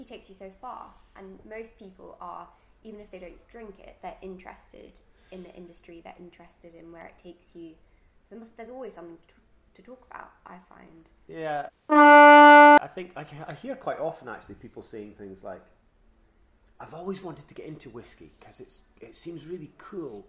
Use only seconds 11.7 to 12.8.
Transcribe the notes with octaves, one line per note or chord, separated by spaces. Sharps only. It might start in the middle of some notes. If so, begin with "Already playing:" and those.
D4